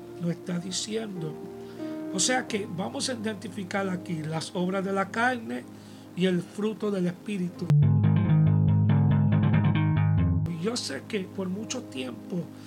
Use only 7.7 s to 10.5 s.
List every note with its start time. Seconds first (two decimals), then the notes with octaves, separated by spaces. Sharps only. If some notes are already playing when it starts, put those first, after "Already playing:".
Already playing: D3
7.82 G#2
8.03 G#2 D#3
8.16 F3
8.25 G#2 D#3
8.46 G#2
8.68 G#2
8.89 G#2 D3
9.10 G#2
9.32 G#2 D#3
9.43 D3 F3
9.53 G#2 D#3 G3
9.64 D3 F3
9.74 G#2 D#3
9.96 G#2
10.17 F2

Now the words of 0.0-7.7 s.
nos está diciendo. O sea que vamos a identificar aquí las obras de la carne y el fruto del Espíritu.